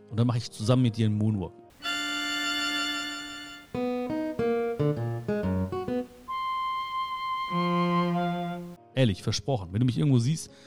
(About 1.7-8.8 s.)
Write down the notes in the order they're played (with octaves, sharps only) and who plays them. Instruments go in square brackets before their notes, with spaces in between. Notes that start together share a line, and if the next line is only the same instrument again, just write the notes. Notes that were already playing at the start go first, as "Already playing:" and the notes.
[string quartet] D4 F5 F#6 A6
[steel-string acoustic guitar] B3
D#4
A#3
D3
A#2
G#3
F#2
F#4
B3
[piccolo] C6
[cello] F3
[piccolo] F5